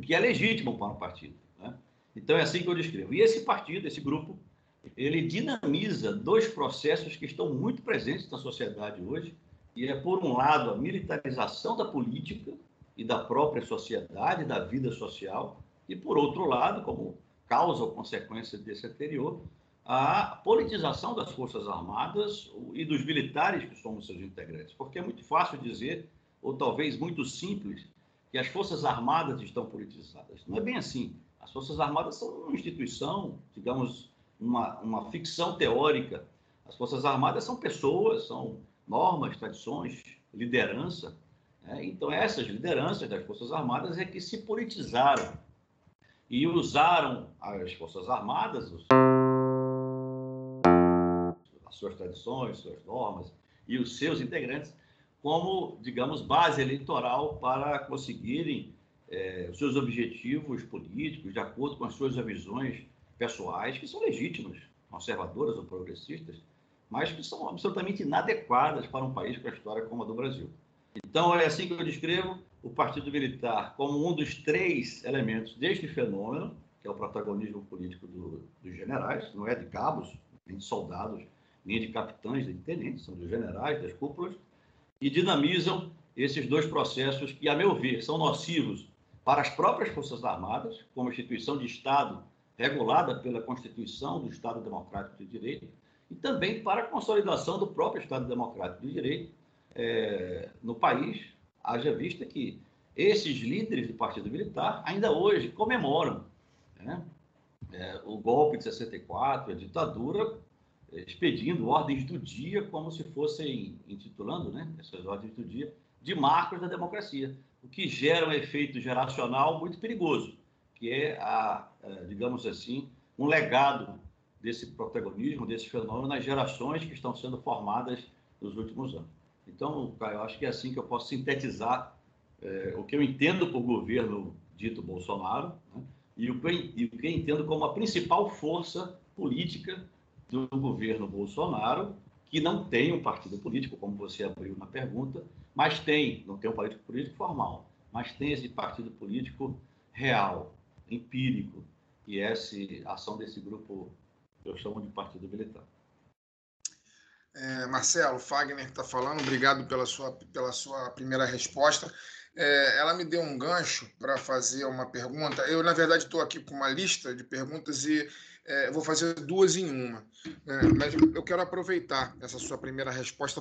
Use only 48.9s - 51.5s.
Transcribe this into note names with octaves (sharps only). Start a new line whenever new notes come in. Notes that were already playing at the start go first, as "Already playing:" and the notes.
C3
F2